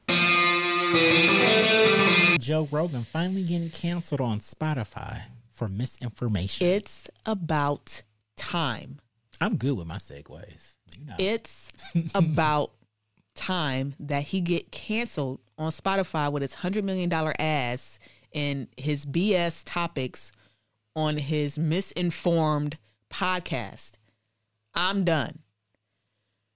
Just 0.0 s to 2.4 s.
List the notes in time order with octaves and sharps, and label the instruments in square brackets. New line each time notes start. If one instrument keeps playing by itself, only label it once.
[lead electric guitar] F3
E3
F3
G3
B3
A3
A3
G3
G3
F3